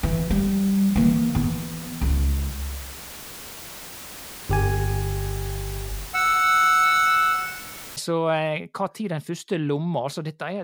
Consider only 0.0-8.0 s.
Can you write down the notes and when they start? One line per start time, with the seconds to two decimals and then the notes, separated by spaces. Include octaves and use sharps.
0.03 E3
0.30 G3
0.96 E3 A#3
1.35 E3 B3
2.01 C#2
4.49 G1 G4 G#5
6.14 F#5 E6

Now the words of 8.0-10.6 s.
så eh, hva tid den første lomma Altså, dette er